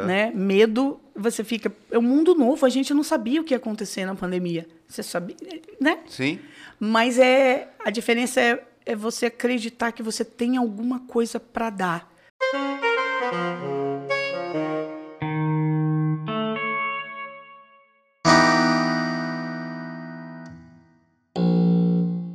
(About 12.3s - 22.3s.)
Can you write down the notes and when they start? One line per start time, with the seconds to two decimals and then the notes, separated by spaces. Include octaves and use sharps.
12.41 C5
12.53 C#4
12.83 A#4
12.97 C5
13.20 B3
13.32 F3
13.62 C#3
14.10 C#5
14.33 F3
14.54 D#3
15.22 D#3
16.28 A3
16.56 C#5
18.25 E3 B3 D#4 G4
21.36 A#1